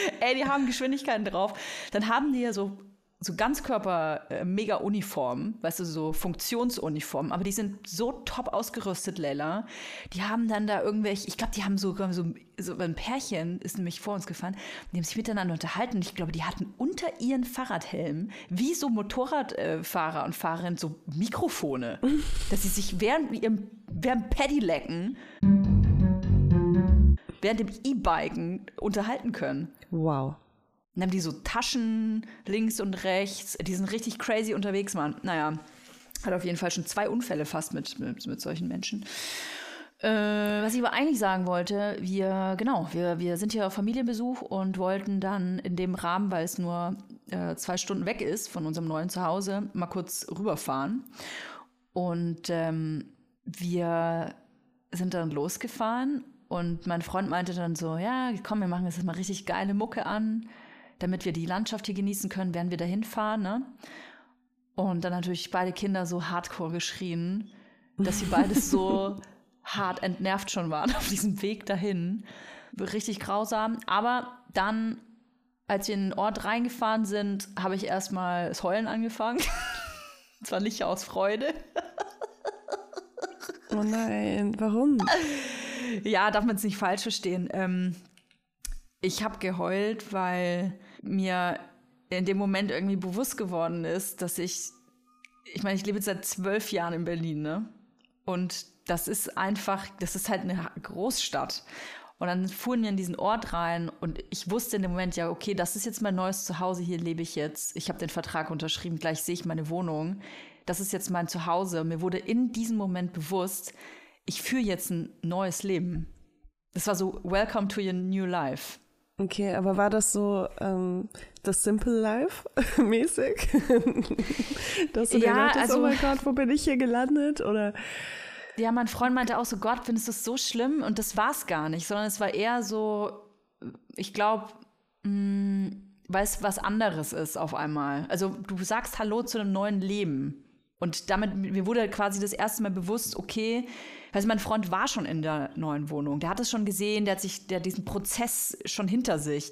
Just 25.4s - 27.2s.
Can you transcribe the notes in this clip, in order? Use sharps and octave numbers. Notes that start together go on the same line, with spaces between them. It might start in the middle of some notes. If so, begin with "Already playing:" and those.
G3
F#1
F#1
F#3
F#1
F3
F#3
C#2